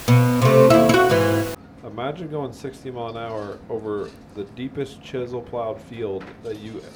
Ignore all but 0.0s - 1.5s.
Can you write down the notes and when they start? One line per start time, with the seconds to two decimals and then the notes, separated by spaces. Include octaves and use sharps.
0.08 B2
0.42 C3 A3
0.70 D#2 E4
0.89 E4 F#4
1.09 G#2 E3